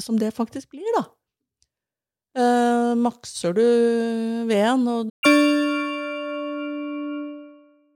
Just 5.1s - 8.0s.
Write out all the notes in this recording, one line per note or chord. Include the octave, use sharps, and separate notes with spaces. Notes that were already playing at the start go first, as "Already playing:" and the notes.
D4 D5 C#6 F6 D7 F7